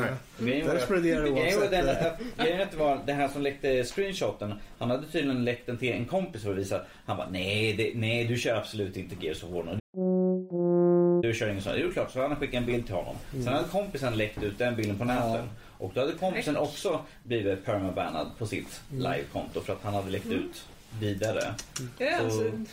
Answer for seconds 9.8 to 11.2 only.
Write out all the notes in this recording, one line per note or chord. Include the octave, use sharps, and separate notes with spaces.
F#3
F3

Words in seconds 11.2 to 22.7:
Du kör ingen sån. Det är klart. Så han hade skickat en bild till honom. Sen hade kompisen läckt ut den bilden på nätet. Och då hade kompisen också blivit permabannad på sitt livekonto för att han hade läckt ut vidare. Ja, Så- alltså,